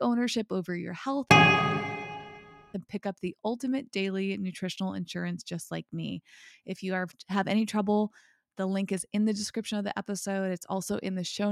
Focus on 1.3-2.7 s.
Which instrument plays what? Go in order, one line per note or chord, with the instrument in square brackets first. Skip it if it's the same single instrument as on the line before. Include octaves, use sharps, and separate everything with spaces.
[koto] G#4